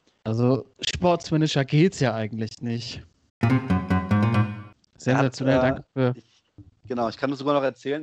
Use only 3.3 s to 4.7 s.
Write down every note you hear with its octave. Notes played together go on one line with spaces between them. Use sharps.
A#2
C3
F#2
F#2
G#2
A#2
G#2